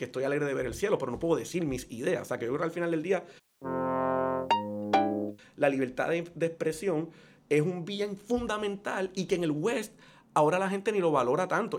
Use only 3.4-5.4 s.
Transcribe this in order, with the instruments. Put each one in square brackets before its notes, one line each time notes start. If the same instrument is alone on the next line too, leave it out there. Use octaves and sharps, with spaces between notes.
[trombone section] F2 C3
[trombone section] G#2 [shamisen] A#5
[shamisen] D4 E4 G5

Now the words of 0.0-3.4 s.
estoy alegre de ver el cielo, pero no puedo decir mis ideas. O sea, que yo creo que al final del día